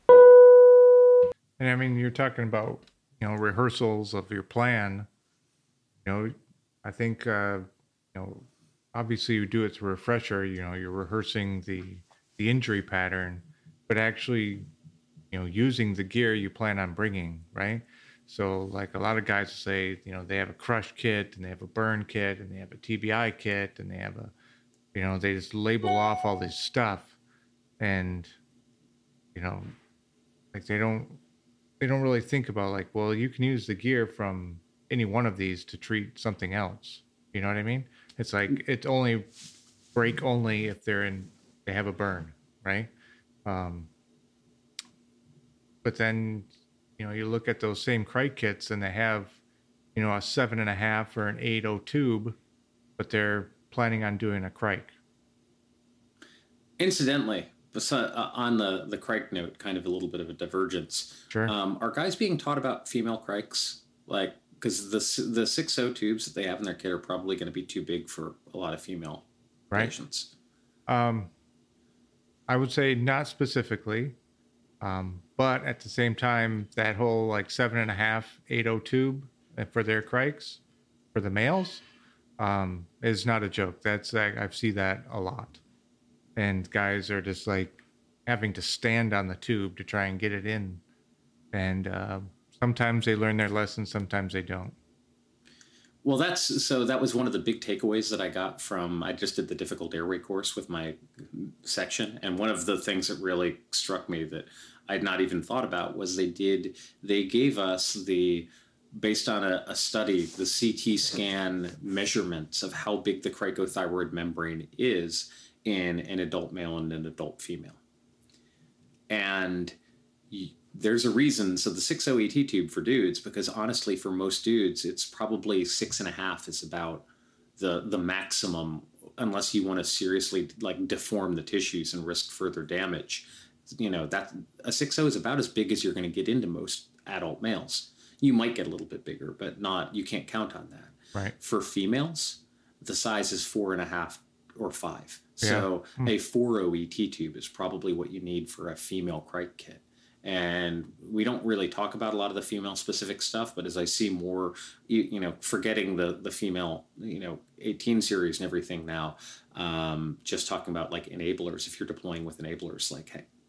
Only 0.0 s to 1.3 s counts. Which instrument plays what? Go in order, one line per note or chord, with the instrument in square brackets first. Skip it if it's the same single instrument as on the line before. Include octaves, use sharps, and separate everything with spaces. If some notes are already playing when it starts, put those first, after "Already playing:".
[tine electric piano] B4